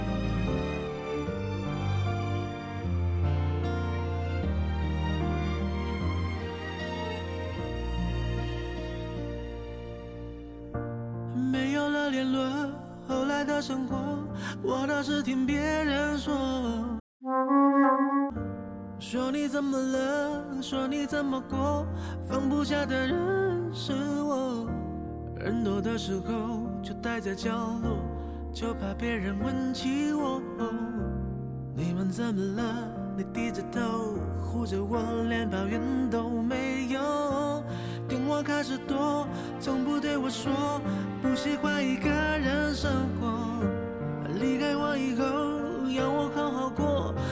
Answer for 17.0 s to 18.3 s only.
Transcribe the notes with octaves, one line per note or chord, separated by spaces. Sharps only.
C4
C#4
C#4
C4
C#4
C#4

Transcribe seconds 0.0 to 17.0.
是听别人说，